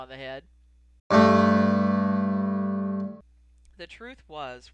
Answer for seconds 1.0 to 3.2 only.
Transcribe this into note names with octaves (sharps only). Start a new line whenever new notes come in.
G2 A3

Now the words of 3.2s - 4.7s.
The truth was,